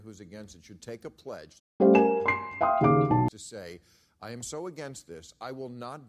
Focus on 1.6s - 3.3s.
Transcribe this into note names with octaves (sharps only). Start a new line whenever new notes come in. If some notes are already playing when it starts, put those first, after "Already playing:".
G3 A3 C#4 G4 C5 F5
A#4 G#5 E7
C6 C7
E5 F5 G5 C6 D#6
D#2 C#3 G#4 F5 D6
B1 A5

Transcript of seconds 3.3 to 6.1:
to say, I am so against this, I will not